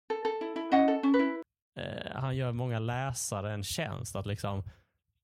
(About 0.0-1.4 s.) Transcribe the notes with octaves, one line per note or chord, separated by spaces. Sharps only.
A4
A4
E4
E4
C#4 D#5 F#5
A4
C#4
B4
E4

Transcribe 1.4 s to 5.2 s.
eh, han gör många läsare en tjänst. att liksom